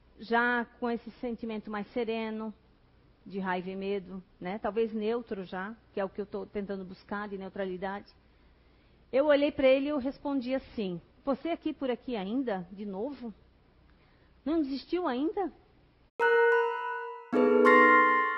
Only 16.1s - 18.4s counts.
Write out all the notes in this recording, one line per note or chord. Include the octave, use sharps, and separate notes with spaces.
A#4 A#5 F#6
B5
B3 D#4 G#4 A4 B4
C6 C#6 F6 A6 A#6 C7